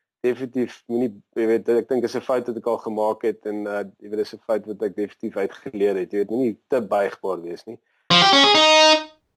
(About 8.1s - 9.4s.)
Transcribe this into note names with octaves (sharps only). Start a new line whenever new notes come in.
F3
G4
C#4
G#4
D#4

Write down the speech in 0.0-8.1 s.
definitief moenie jy weet ek dink dis 'n fout wat ek al gemaak het en uh, jy weet dis 'n fout wat ek definitief uitgeleer het. Jy weet moenie te buigbaar wees nie.